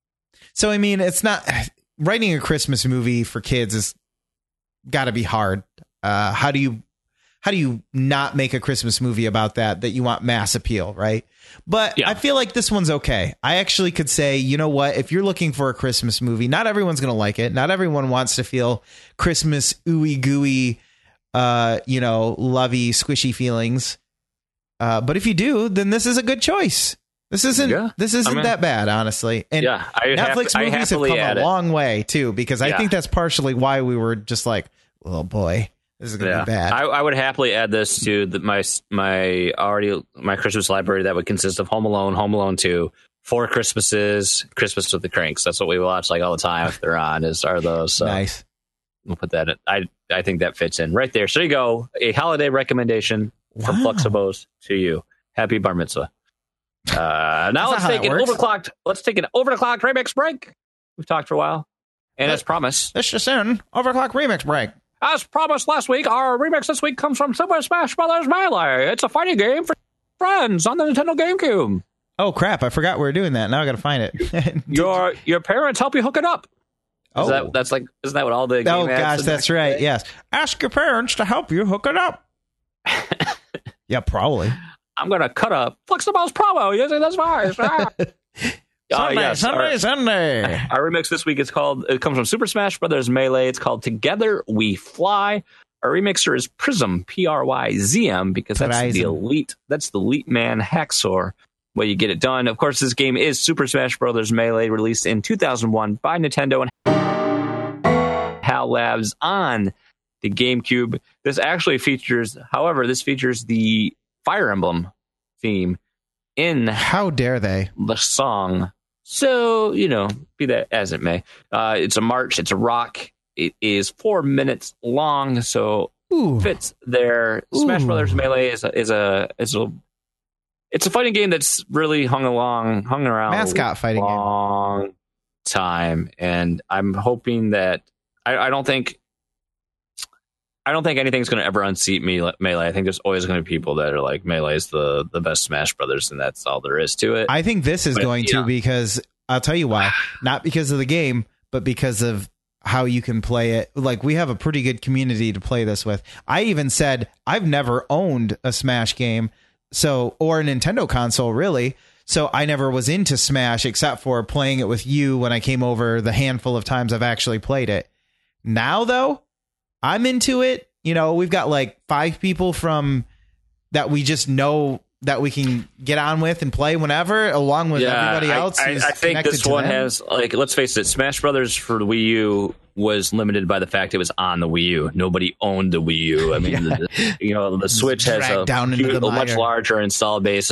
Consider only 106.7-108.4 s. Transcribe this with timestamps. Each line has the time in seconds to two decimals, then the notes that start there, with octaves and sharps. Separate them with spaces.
106.86 A#2 D3 F#3 D4 D#4 G4
107.84 E2 A3 B3 F5 C#6 B6